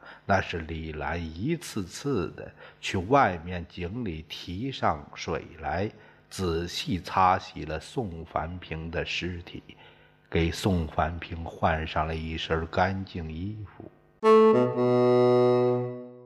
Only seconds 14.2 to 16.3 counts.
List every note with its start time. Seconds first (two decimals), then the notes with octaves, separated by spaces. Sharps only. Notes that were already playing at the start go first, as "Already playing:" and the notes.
14.24 A3
14.53 B2
14.76 B2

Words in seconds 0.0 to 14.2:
那是李兰一次次的去外面井里提上水来。仔细擦洗了宋凡平的尸体，给宋凡平换上了一身干净衣服。